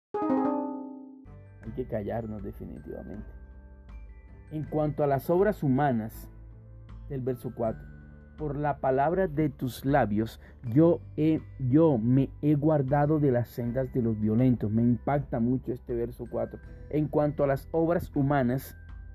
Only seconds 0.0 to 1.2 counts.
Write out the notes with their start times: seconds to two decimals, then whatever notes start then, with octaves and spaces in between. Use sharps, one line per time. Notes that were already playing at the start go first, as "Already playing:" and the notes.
0.14 G#4
0.22 D#4
0.30 C4
0.37 G#4
0.45 D4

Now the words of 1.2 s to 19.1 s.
Hay que callarnos definitivamente. En cuanto a las obras humanas, del verso 4, por la palabra de tus labios, yo, he, yo me he guardado de las sendas de los violentos. Me impacta mucho este verso 4. En cuanto a las obras humanas,